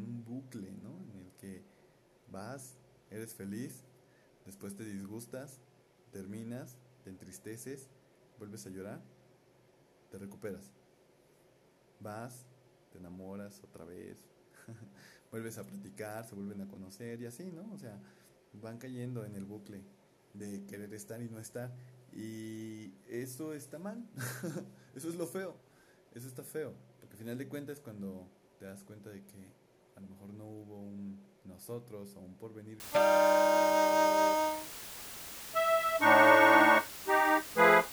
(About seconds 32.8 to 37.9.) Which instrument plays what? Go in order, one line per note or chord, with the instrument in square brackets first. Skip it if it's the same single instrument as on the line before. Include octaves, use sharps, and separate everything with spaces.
[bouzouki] G3 F4 [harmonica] D#4
[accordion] E5
A2 D4 D#4 C#6
D#4 G4
F3 A3 G#4 B4